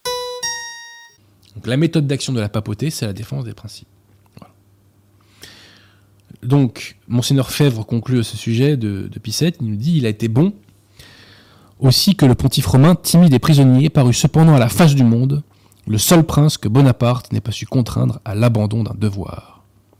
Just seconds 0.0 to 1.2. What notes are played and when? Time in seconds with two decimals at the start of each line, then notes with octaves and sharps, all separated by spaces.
0.06 B4
0.43 A#5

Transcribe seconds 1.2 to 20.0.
Donc la méthode d'action de la papauté, c'est la défense des principes. Donc, Monseigneur Fèvre conclut à ce sujet de, de il nous dit il a été bon aussi que le pontife romain, timide et prisonnier, parut cependant à la face du monde, le seul prince que Bonaparte n'ait pas su contraindre à l'abandon d'un devoir.